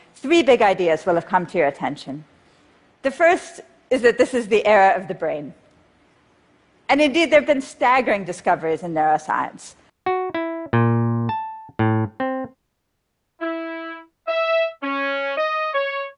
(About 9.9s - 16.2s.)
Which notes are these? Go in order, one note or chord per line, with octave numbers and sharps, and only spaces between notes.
F#4
E4
A#2
A5
A2
C4
E4
E5
C#4
D#5
C#5